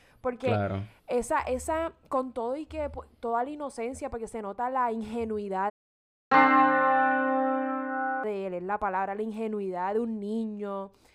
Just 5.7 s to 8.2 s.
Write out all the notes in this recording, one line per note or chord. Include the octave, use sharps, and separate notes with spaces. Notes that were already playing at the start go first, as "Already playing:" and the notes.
C4 D4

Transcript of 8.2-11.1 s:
de él, es la palabra, la ingenuidad de un niño,